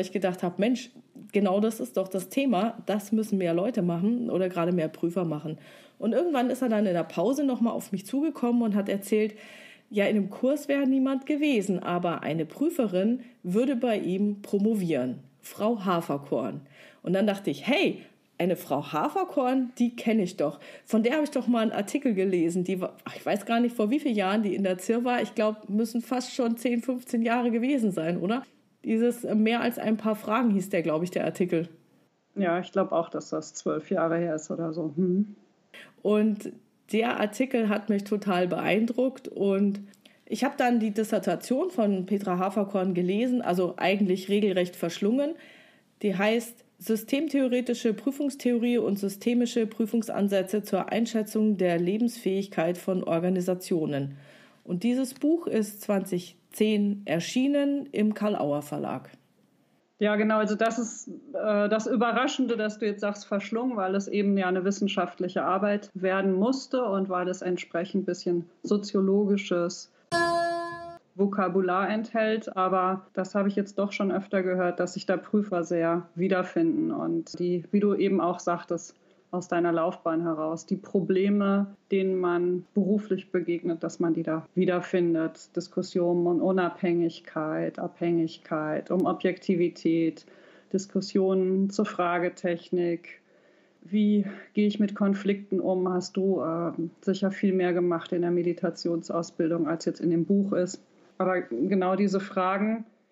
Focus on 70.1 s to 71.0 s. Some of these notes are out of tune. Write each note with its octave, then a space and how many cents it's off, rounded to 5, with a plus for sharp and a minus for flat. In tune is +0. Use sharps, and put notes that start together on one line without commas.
F4 -45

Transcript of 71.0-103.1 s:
Vokabular enthält. Aber das habe ich jetzt doch schon öfter gehört, dass sich da Prüfer sehr wiederfinden und die, wie du eben auch sagtest, aus deiner Laufbahn heraus, die Probleme, denen man beruflich begegnet, dass man die da wiederfindet. Diskussionen um Unabhängigkeit, Abhängigkeit, um Objektivität, Diskussionen zur Fragetechnik. Wie gehe ich mit Konflikten um? Hast du äh, sicher viel mehr gemacht in der Meditationsausbildung, als jetzt in dem Buch ist. Aber genau diese Fragen,